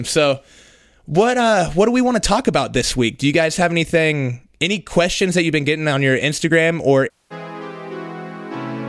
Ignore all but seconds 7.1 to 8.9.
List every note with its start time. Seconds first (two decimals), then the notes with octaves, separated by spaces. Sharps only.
7.30 E3 G#3 C4 G#4
7.60 G4
7.90 F#4
8.50 C3 E3 A3 C#4 E4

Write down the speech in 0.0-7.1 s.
So, what uh, what do we want to talk about this week? Do you guys have anything, any questions that you've been getting on your Instagram, or